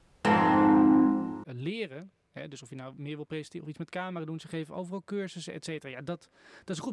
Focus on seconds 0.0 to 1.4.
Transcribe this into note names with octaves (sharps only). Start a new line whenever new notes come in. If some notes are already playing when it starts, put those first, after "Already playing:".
F2 G#2 C4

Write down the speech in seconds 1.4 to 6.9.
eh, leren. Hè, dus of je nou meer wil presenteren of iets met camera doen. Ze geven overal cursussen, et cetera. Ja, dat, dat is goed.